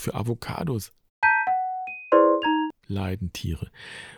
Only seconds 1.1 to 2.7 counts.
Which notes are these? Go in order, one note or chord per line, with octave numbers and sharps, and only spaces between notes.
A5 A#5 G6 B6 D#7
F#5
D#7
E4 G#4 B4 C5 D5 C6
D#4 A#5 G#6 F7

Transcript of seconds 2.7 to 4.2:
leiden Tiere.